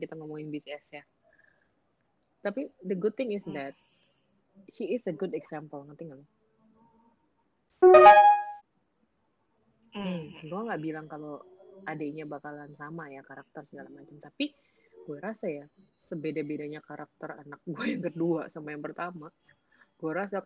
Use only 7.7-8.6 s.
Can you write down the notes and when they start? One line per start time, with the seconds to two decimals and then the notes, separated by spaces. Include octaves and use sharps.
7.82 F#4
7.94 D#5
8.05 G#5